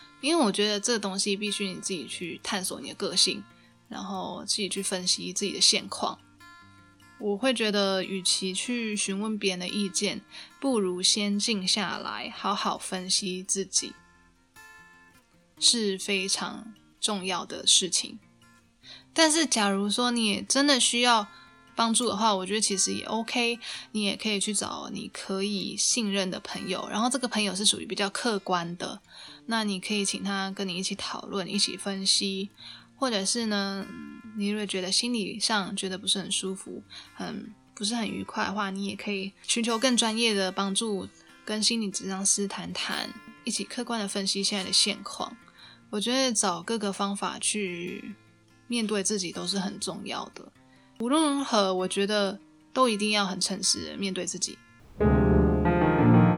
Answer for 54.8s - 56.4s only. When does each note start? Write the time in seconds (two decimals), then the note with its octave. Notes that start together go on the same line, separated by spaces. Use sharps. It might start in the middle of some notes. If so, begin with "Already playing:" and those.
55.00 D2 C3 F3 G#3
55.65 F3
55.81 D#3
55.98 A#2 D3 F3 A#3
56.14 D#3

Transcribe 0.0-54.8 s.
因为我觉得这个东西必须你自己去探索你的个性，然后自己去分析自己的现况。我会觉得，与其去询问别人的意见，不如先静下来，好好分析自己，是非常重要的事情。但是，假如说你也真的需要，帮助的话，我觉得其实也 OK。你也可以去找你可以信任的朋友，然后这个朋友是属于比较客观的，那你可以请他跟你一起讨论、一起分析，或者是呢，你如果觉得心理上觉得不是很舒服、很不是很愉快的话，你也可以寻求更专业的帮助，跟心理治疗师谈谈，一起客观的分析现在的现况。我觉得找各个方法去面对自己都是很重要的。无论如何，我觉得都一定要很诚实的面对自己